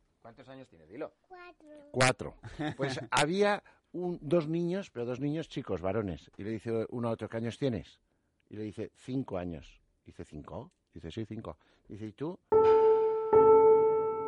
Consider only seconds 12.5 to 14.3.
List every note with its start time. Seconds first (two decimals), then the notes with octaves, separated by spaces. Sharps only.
12.52 A4
13.33 A4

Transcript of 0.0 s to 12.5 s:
¿Cuántos años tienes? Dilo. Cuatro. Pues había un- dos niños, pero dos niños chicos, varones. Y le dice uno a otro, ¿qué años tienes? Y le dice, cinco años. Dice, ¿cinco? Dice, sí, cinco. Dice, ¿y tú?